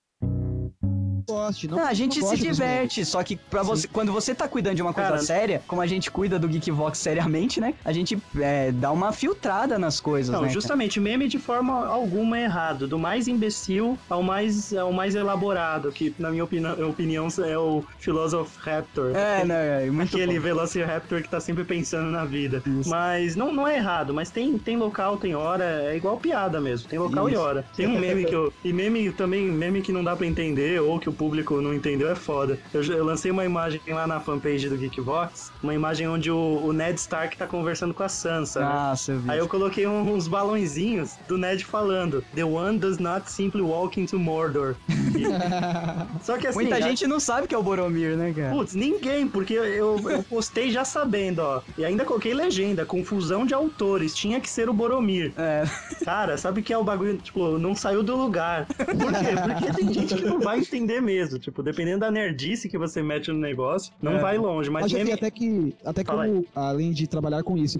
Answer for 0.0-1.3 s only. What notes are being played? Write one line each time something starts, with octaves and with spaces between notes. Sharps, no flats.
B1 F#2 B2
G2 C#4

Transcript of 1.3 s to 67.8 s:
não goste, não Não, que a gente não se diverte, só que pra você, quando você tá cuidando de uma coisa Cara, séria, como a gente cuida do Geekvox seriamente, né? A gente é, dá uma filtrada nas coisas, Não, né? cara? justamente, meme de forma alguma é errado. Do mais imbecil ao mais, ao mais elaborado, que na minha opini opinião é o Philosoph Raptor. É, né? é Muito Aquele bom. Velociraptor que tá sempre pensando na vida. Mas não, não é errado, mas tem, tem local, tem hora, é igual piada mesmo. Tem local e Isso. hora. Tem um meme que eu. E meme também, meme que não dá pra entender, ou que o público não entendeu, é foda. Eu, eu lancei uma imagem lá na fanpage do Geekbox, uma imagem onde o, o Ned Stark tá conversando com a Sansa. né? Nossa, eu vi. Aí eu coloquei um- uns balãozinhos do Ned falando: The one does not simply walk into Mordor. Só que assim. Muita a- gente não sabe que é o Boromir, né, cara? Putz, ninguém, porque eu, eu postei já sabendo, ó. E ainda coloquei legenda, confusão de autores, tinha que ser o Boromir. É. Cara, sabe o que é o bagulho? Tipo, não saiu do lugar. Por quê? Porque tem gente que não vai entender mesmo. Tipo, dependendo da nerdice que você mete no negócio, não É. vai longe. Mas Mas já meme- até que, até Fala como, além de trabalhar com isso, e